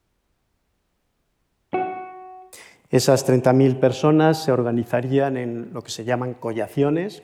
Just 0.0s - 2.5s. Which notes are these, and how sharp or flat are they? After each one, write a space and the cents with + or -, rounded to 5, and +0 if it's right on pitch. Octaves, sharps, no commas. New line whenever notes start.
F#4 +5